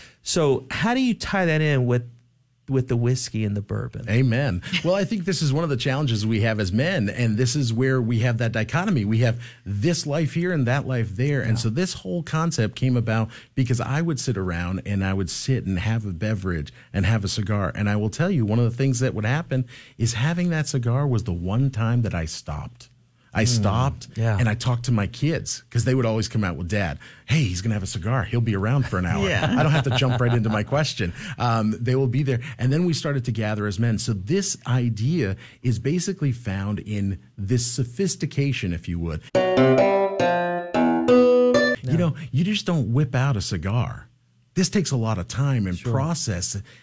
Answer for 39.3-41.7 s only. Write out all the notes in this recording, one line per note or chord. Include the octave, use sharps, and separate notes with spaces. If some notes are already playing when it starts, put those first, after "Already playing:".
F#3
C3
G3
F3
E2
B3
D5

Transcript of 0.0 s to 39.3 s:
So, how do you tie that in with with the whiskey and the bourbon? Amen. Well, I think this is one of the challenges we have as men, and this is where we have that dichotomy. We have this life here and that life there. And so this whole concept came about because I would sit around and I would sit and have a beverage and have a cigar. And I will tell you, one of the things that would happen is having that cigar was the one time that I stopped. I stopped yeah. and I talked to my kids because they would always come out with dad. Hey, he's going to have a cigar. He'll be around for an hour. Yeah. I don't have to jump right into my question. Um, they will be there. And then we started to gather as men. So this idea is basically found in this sophistication, if you would.